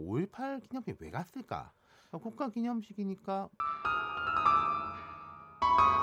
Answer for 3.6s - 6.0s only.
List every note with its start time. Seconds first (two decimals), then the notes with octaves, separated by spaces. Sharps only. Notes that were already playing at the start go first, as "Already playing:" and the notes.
Already playing: D6 E6
3.85 D#6 F6
4.17 F6
4.27 E6
4.36 D#6
4.46 D6 E6
5.62 B5 C#6
5.78 C#6 D#6